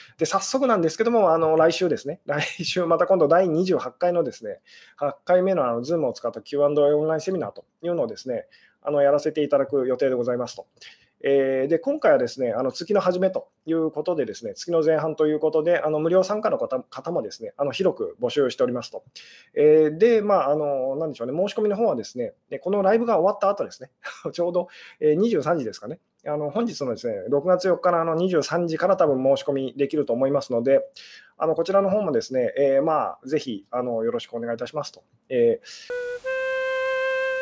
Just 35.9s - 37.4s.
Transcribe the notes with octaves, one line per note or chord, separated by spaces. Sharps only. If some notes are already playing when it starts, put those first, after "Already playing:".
Already playing: B4
C5